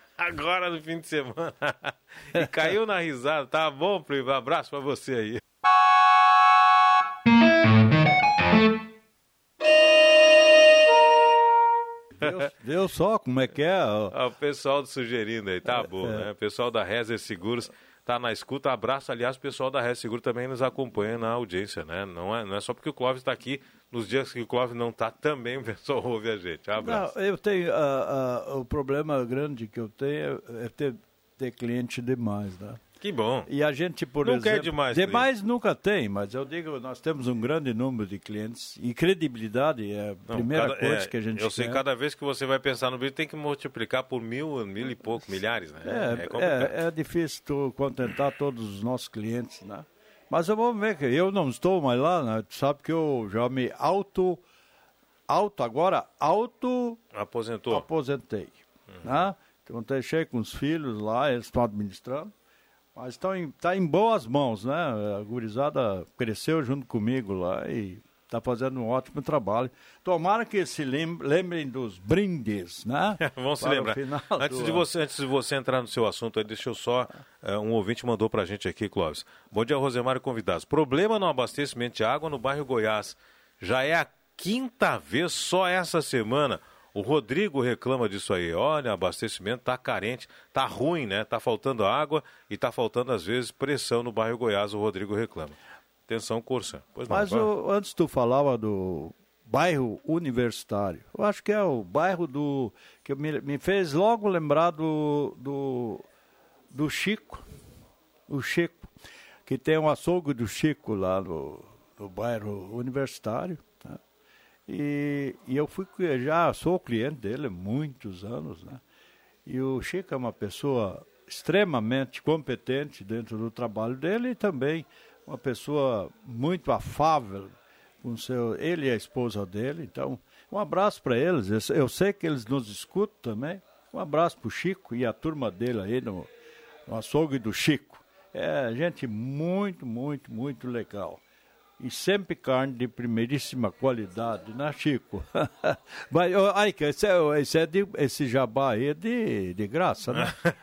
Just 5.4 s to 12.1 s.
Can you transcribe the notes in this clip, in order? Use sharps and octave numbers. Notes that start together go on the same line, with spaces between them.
F#5 G#5 C#6 E6
A#3
E4
A2
D#3
F#5
G#5
F2
A3
E4 D#5 F7
A#4